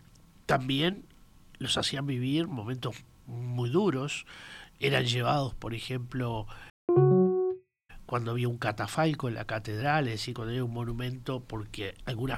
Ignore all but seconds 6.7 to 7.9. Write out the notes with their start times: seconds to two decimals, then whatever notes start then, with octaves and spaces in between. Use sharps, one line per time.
6.89 F4
6.96 C#3 F#4
7.11 F#3